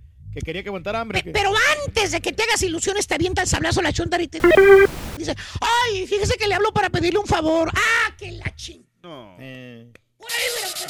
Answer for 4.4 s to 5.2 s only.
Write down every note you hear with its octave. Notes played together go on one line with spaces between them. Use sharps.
F4
D#5
G4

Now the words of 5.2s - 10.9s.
dice, ay, fíjese que le hablo para pedirle un favor. Ah, que la ching. No. Eh, empezado.